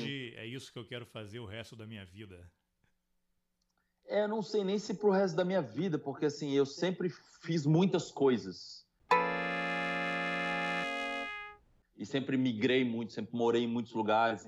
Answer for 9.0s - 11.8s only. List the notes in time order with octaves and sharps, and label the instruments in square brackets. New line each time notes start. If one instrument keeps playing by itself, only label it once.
[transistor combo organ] F3 D5 E6 [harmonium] A#3 C#4 [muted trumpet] G#4 [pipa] A4 B4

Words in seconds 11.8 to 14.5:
e sempre migrei muito, sempre morei em muitos lugares,